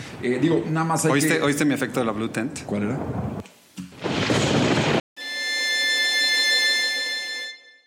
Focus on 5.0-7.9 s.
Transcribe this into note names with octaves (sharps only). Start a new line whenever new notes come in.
A6 C7